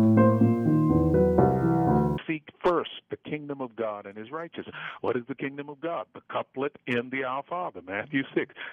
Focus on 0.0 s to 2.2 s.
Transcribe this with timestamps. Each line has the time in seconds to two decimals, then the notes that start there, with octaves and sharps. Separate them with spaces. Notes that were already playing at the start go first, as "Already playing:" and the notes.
Already playing: A2
0.17 A#3 C5
0.41 A#2
0.65 D#3
0.89 E2
1.13 F#3 B4
1.38 C2
1.61 E3
1.87 D2